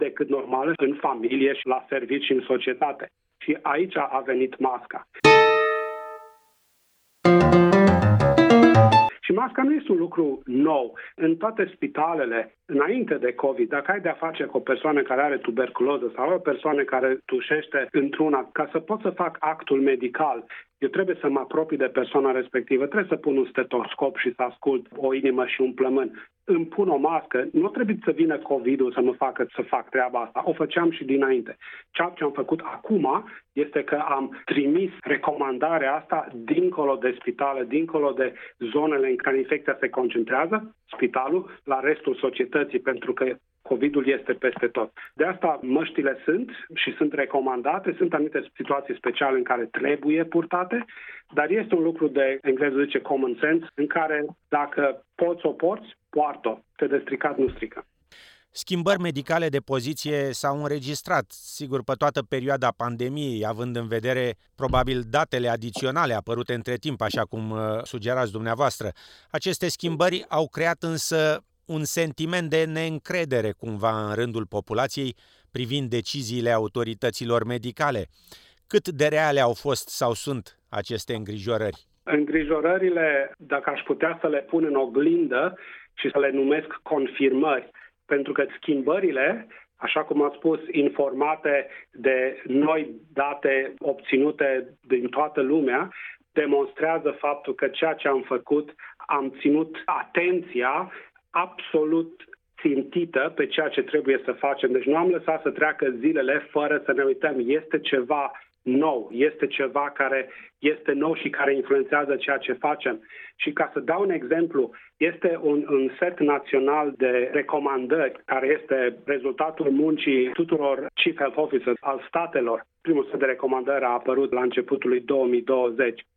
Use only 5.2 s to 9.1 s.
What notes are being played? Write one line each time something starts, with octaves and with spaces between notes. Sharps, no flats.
A4 D#5
F3
D#2
F3
G3
F2
G#2
C#2
E4
A#3
E4
A2
A5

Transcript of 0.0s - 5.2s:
de cât normală în familie și la servici și în societate. Și aici a venit masca.